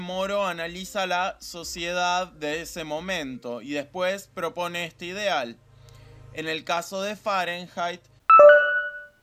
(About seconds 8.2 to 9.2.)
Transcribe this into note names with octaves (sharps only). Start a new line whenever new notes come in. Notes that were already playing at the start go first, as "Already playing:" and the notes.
E6
D5
F#6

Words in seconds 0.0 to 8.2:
Moro analiza la sociedad de ese momento y después propone este ideal. En el caso de Fahrenheit,